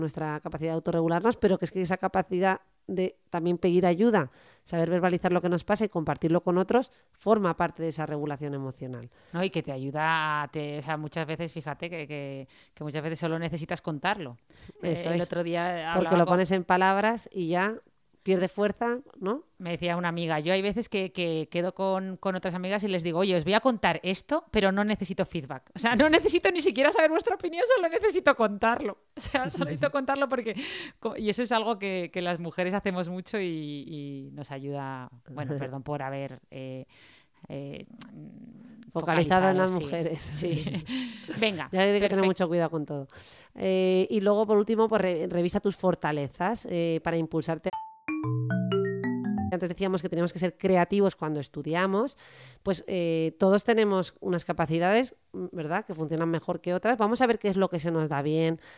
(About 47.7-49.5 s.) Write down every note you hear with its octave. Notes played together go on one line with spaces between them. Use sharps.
A5
D#4
B2
F#3
G4
A#6
B3
G#3
F#2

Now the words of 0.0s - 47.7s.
nuestra capacidad de autorregularnos, pero que es que esa capacidad de también pedir ayuda, saber verbalizar lo que nos pasa y compartirlo con otros, forma parte de esa regulación emocional. ¿no? Y que te ayuda, a te- o sea, muchas veces, fíjate que, que- que muchas veces solo necesitas contarlo. Eh, Eso el es. otro día Porque lo con- pones en palabras y ya pierde fuerza, ¿no? me decía una amiga, yo hay veces que, que quedo con, con otras amigas y les digo, oye, os voy a contar esto, pero no necesito feedback. O sea, no necesito ni siquiera saber vuestra opinión, solo necesito contarlo. O sea, solo necesito contarlo porque... Y eso es algo que, que las mujeres hacemos mucho y, y nos ayuda, bueno, perdón por haber... eh, eh, Focalizado en las sí, mujeres. Sí. Venga. Ya hay que tener mucho cuidado con todo. Eh, y luego, por último, pues re- revisa tus fortalezas eh, para impulsarte.